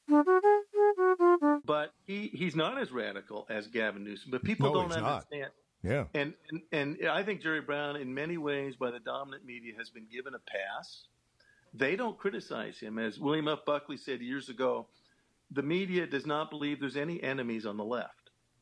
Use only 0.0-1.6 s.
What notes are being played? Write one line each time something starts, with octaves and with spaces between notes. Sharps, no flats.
D4
F#4
G#4
G#4
F#4
F4
D4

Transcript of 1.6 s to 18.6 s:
but he, he's not as radical as Gavin Newsom. But people no, don't understand. Not. Yeah. And, and and I think Jerry Brown, in many ways, by the dominant media, has been given a pass. They don't criticize him, as William F. Buckley said years ago. The media does not believe there's any enemies on the left.